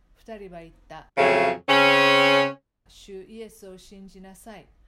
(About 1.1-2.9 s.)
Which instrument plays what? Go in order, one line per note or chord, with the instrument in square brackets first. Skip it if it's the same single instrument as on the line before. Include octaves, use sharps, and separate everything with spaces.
[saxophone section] F2 A2 C#3 F3 F#3
C#3 C4 C#4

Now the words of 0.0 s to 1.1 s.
2人は言った。